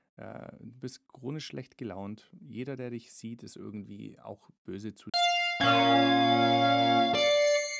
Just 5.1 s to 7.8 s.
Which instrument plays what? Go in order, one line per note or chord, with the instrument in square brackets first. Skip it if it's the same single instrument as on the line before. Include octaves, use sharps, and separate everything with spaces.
[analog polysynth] F5
[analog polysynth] A#2 C#4 [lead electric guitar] F5
[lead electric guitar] D5 [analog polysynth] C7 C#7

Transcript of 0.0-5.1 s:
äh, du bist chronisch schlecht gelaunt, jeder, der dich sieht, ist irgendwie auch böse zu